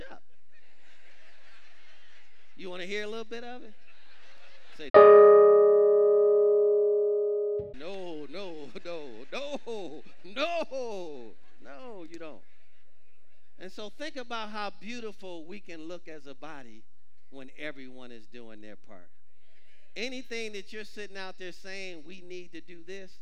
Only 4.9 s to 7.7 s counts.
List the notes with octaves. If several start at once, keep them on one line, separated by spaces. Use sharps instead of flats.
G#4 D5 D#5